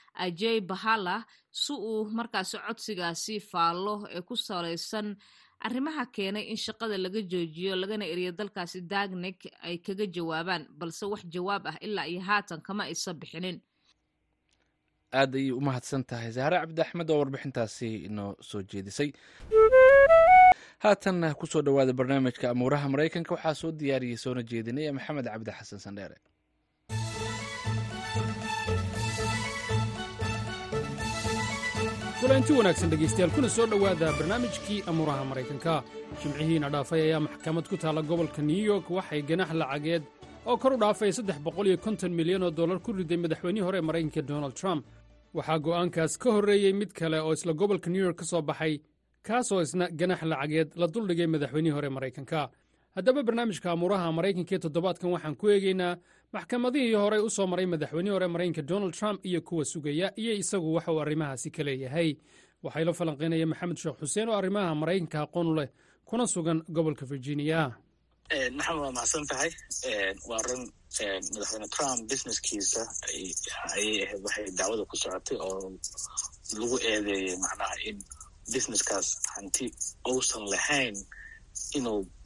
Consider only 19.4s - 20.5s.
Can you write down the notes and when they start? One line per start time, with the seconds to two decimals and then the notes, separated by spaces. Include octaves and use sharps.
19.52 A4
19.71 C5
19.89 C#5
20.08 E5
20.27 F#5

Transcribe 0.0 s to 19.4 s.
ajey bahala si uu markaasi codsigaasi faallo ee ku saleysan arrimaha keenay in shaqada laga joojiyo lagana eriyo dalkaasi dagnek ay kaga jawaabaan balse wax jawaab ah ilaa iyo haatan kama aysa bixinin aad ayay u mahadsan tahay. Zahre cabdi axmed oo warbixintaasi inoo soo jeedisay.